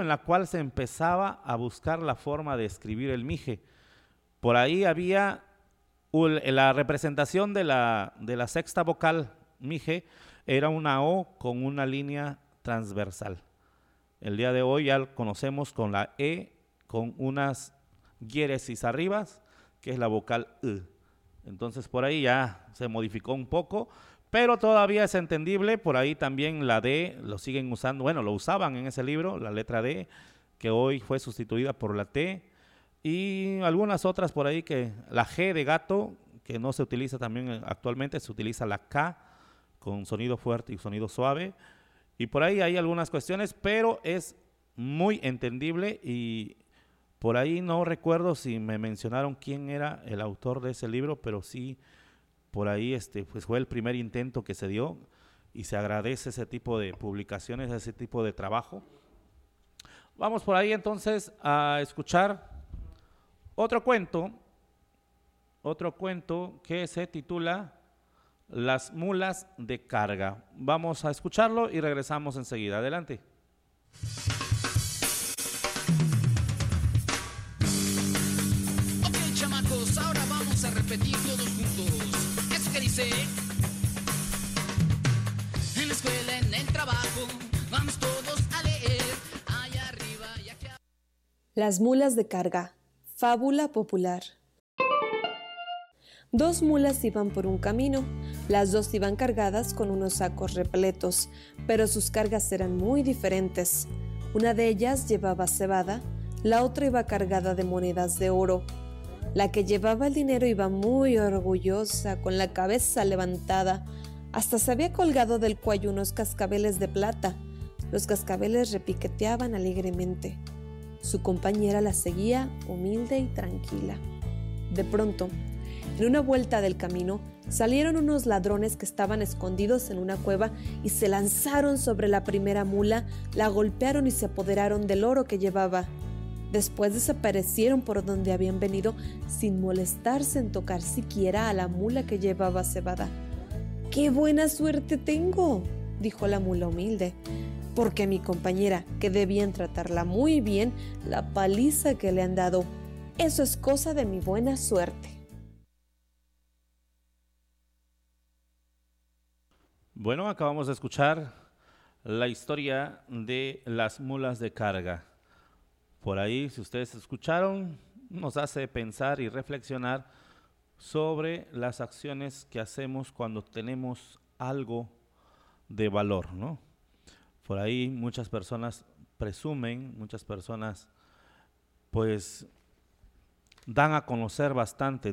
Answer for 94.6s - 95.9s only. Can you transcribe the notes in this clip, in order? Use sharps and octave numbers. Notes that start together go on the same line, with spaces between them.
C5
D5
A4
A4
F5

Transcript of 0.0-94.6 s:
en la cual se empezaba a buscar la forma de escribir el mije. Por ahí había la representación de la, de la sexta vocal mije, era una O con una línea transversal. El día de hoy ya conocemos con la E con unas Guieresis arribas, que es la vocal E. Entonces por ahí ya se modificó un poco, pero todavía es entendible. Por ahí también la D lo siguen usando, bueno, lo usaban en ese libro, la letra D, que hoy fue sustituida por la T. Y algunas otras por ahí que la G de gato, que no se utiliza también eh, actualmente, se utiliza la K con sonido fuerte y sonido suave. Y por ahí hay algunas cuestiones, pero es muy entendible y por ahí no recuerdo si me mencionaron quién era el autor de ese libro, pero sí por ahí este pues fue el primer intento que se dio y se agradece ese tipo de publicaciones, ese tipo de trabajo. Vamos por ahí entonces a escuchar otro cuento, otro cuento que se titula Las mulas de carga. Vamos a escucharlo y regresamos enseguida. Adelante. Las mulas de carga. Fábula popular.